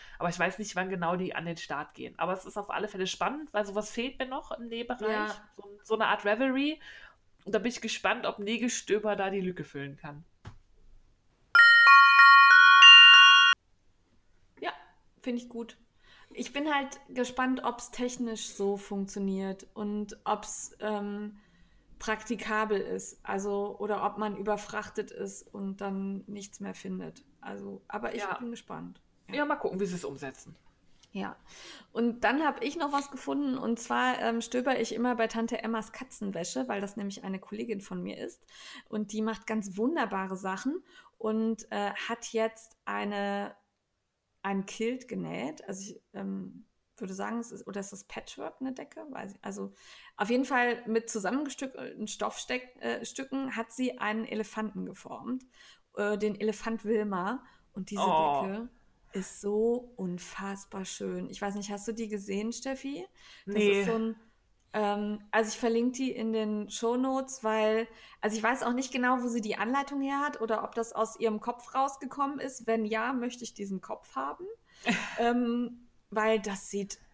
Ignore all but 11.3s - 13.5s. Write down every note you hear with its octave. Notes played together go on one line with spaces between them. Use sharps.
F6 A#6
C#6
F6 A#6
F#6
A#6 F7
F#6